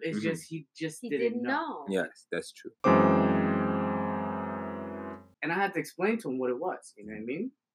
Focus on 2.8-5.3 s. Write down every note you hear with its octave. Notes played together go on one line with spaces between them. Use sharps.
F#2 E3 G#3 C4 C5 D6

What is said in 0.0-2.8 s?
It's Mhm. just he just He didn't, didn't know. know. yes, that's true.